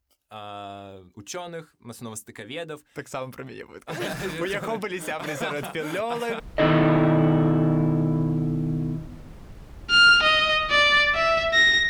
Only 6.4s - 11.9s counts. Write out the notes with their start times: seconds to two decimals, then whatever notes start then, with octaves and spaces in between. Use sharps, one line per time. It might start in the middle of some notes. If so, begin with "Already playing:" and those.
6.58 B2 D#3 D#4 E4 A4 D#5
9.90 F6
10.23 D#5
10.70 D5
11.15 E5
11.53 A#6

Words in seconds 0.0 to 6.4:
а, ученых, основостоковедов. Так само про меня будет. У яго были сябры сярод